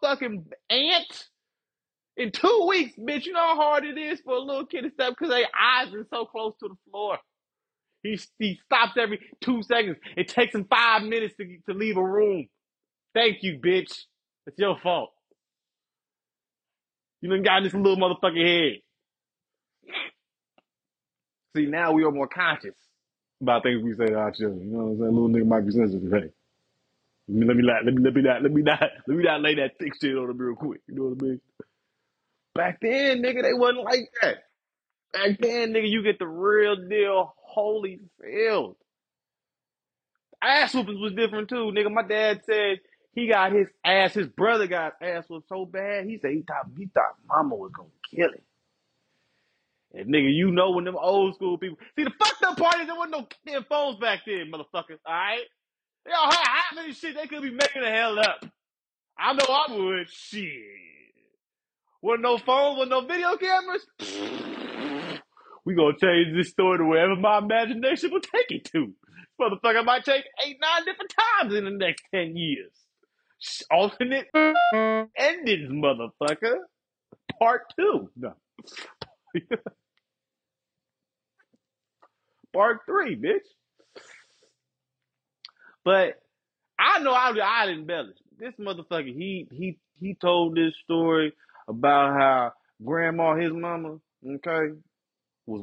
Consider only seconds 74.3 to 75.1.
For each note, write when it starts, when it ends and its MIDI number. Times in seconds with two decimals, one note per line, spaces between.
74.35 74.50 63
74.55 74.72 77
74.73 75.00 57